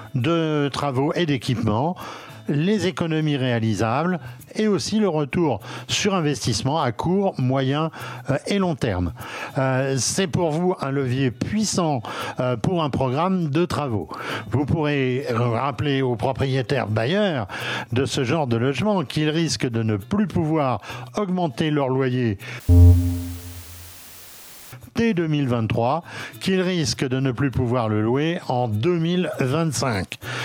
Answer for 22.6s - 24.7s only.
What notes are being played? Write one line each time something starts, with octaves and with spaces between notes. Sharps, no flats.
F2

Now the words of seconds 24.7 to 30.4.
dès 2023, qu'ils risquent de ne plus pouvoir le louer en 2025.